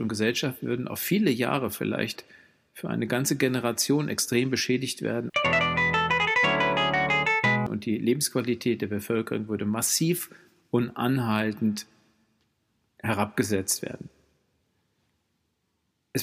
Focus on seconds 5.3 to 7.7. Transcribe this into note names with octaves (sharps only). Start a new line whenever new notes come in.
D5
E2 B2 G#3 D4 C#5
E5
D5
B4
A4
B4
G#4
A4
B4
D2 D3 F#3 C#4 E4 C#5
B4
G#4
F#4
G#4
A4
B2 G#3 B4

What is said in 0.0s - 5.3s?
und Gesellschaft würden auf viele Jahre vielleicht für eine ganze Generation extrem beschädigt werden